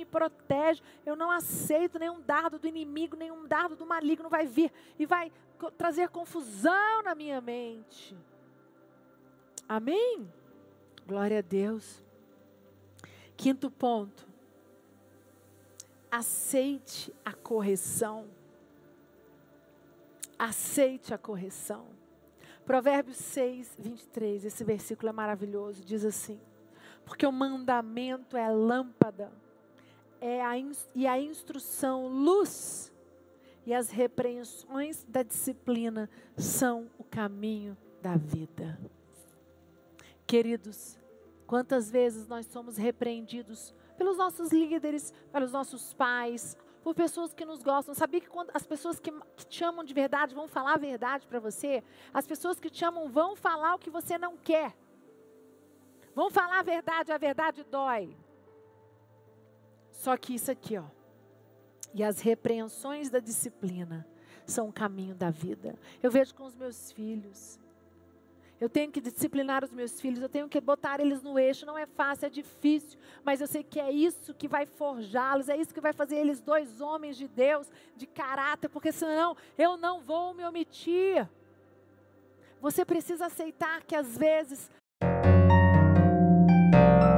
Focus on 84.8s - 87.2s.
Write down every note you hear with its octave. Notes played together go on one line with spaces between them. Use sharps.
F1
F#2
A#5
D#3
F3
G5
C2
E6